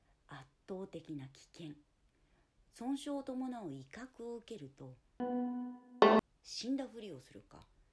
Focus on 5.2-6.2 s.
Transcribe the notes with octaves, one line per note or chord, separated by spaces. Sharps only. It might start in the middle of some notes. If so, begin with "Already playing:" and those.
Already playing: B3
A3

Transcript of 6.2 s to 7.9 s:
死んだふりをするか。